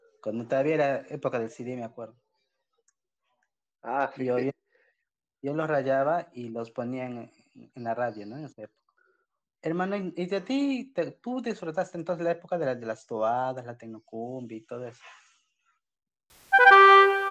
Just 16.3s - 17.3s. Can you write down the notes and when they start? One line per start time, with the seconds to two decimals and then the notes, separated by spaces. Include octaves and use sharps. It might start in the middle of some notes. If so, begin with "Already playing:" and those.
16.53 G5
16.59 B4
16.65 G5
16.71 G4